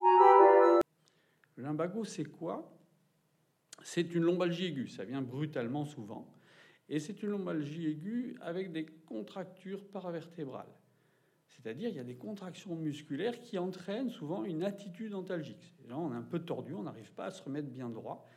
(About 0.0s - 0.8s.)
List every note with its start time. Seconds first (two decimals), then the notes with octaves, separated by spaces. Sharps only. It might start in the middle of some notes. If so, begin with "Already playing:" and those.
0.01 F#4 G#5 A#5
0.18 G4 B4 B5 E6
0.38 F4 B4 D5
0.59 E6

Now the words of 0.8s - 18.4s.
Le lumbago, c'est quoi? C'est une lombalgie aiguë, ça vient brutalement souvent, et c'est une lombalgie aiguë avec des contractures paravertébrales. C'est-à-dire il y a des contractions musculaires qui entraînent souvent une attitude antalgique. Là, on est un peu tordu, on n'arrive pas à se remettre bien droit.